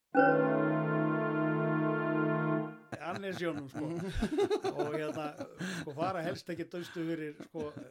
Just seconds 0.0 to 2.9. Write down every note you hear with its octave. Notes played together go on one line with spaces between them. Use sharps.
D#3 A3 C#4 F4 B4 C#5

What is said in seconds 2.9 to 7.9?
annesjónum sko. Og hérna sko fara helst ekki döstu fyrir sko